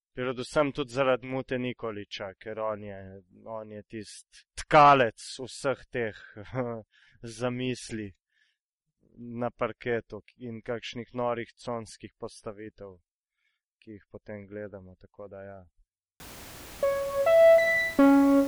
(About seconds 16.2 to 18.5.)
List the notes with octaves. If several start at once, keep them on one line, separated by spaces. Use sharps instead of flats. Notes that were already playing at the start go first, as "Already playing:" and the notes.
C#5
E5
B6
C#4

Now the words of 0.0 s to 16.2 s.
Predvsem tudi zaradi Mute Nikoliča, ker on je, on je tist tkalec vseh teh zamisli na parketu in kakšnih norih conskih postavitev, ki jih potem gledamo. Tako da ja,